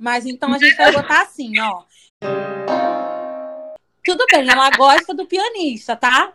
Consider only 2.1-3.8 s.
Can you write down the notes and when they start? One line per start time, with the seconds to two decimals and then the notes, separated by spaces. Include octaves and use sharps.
2.22 C#3 G3 G#3
2.68 C4 C#4 D#4 F4 D#5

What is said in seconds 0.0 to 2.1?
Mas então a gente vai botar assim, ó.